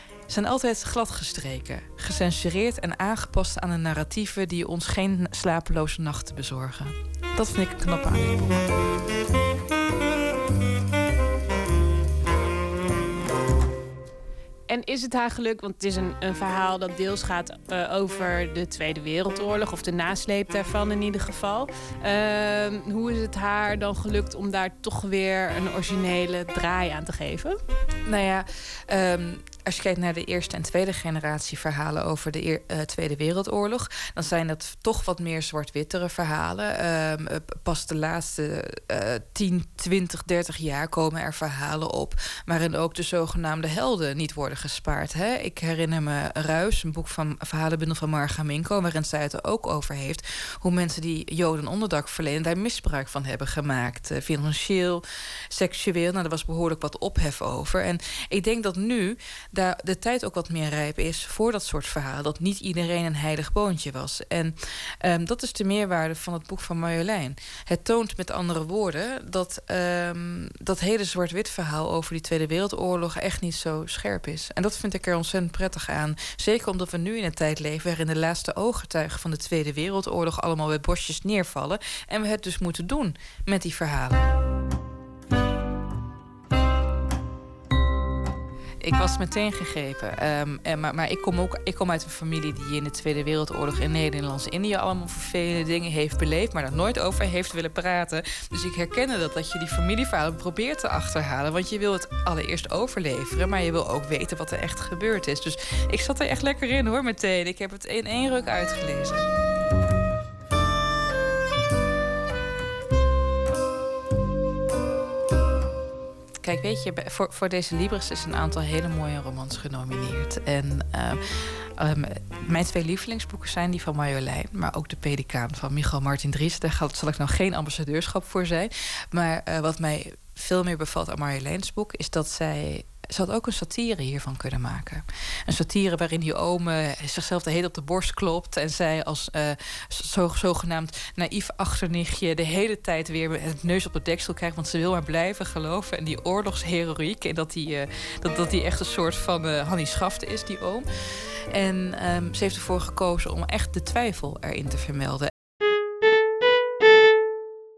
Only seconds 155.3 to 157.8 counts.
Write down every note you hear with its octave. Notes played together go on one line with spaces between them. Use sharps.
G#4
A4
B4
A4